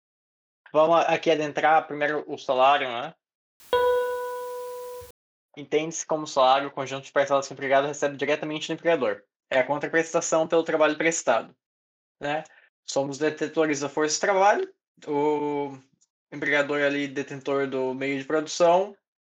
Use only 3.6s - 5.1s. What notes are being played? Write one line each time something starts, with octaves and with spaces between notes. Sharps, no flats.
B4